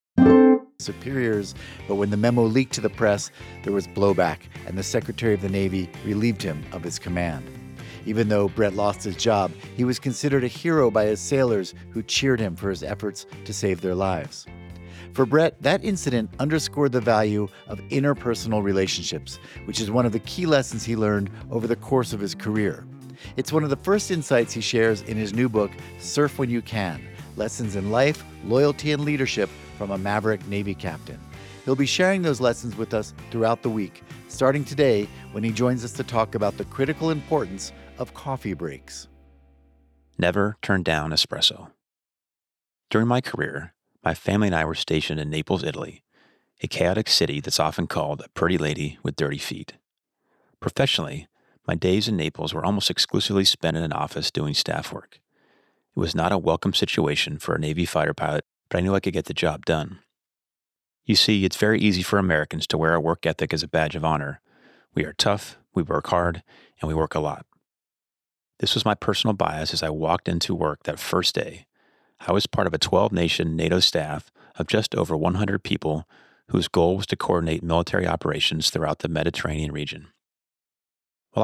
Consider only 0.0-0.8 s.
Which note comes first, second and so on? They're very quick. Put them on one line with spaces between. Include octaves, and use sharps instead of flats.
C4 D4 A4 C5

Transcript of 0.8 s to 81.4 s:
superiors, but when the memo leaked to the press, there was blowback, and the Secretary of the Navy relieved him of his command. Even though Brett lost his job, he was considered a hero by his sailors who cheered him for his efforts to save their lives. For Brett, that incident underscored the value of interpersonal relationships, which is one of the key lessons he learned over the course of his career. It's one of the first insights he shares in his new book, Surf When You Can Lessons in Life, Loyalty, and Leadership from a Maverick Navy Captain. He'll be sharing those lessons with us throughout the week, starting today when he joins us to talk about the critical importance of coffee breaks. Never turn down espresso. During my career, my family and I were stationed in Naples, Italy, a chaotic city that's often called a pretty lady with dirty feet. Professionally, my days in Naples were almost exclusively spent in an office doing staff work. It was not a welcome situation for a Navy fighter pilot, but I knew I could get the job done. You see, it's very easy for Americans to wear our work ethic as a badge of honor. We are tough, we work hard, and we work a lot. This was my personal bias as I walked into work that first day. I was part of a 12 nation NATO staff of just over 100 people whose goal was to coordinate military operations throughout the Mediterranean region. While